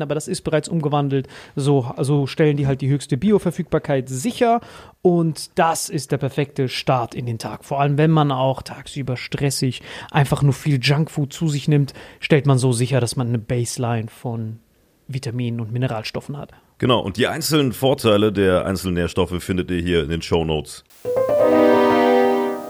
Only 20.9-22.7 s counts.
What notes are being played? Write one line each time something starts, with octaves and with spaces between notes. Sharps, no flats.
B4
C5
D5
B3 D#4 G4 C5 D#5
D#5
B4 D5
B4 D5
D5 F5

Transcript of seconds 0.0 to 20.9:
aber das ist bereits umgewandelt. So also stellen die halt die höchste Bioverfügbarkeit sicher und das ist der perfekte Start in den Tag. Vor allem, wenn man auch tagsüber stressig einfach nur viel Junkfood zu sich nimmt, stellt man so sicher, dass man eine Baseline von Vitaminen und Mineralstoffen hat. Genau, und die einzelnen Vorteile der einzelnen Nährstoffe findet ihr hier in den Show Notes